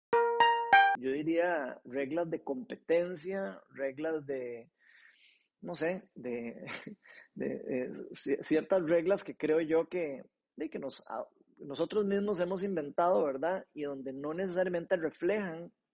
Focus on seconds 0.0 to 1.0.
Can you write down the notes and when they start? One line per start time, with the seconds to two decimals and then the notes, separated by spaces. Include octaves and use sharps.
0.13 A#4
0.40 A#5
0.73 G5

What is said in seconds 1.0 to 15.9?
yo diría reglas de competencia, reglas de, no sé, de, de, ciertas reglas que creo yo que, que nos, nosotros mismos hemos inventado, ¿verdad? Y donde no necesariamente reflejan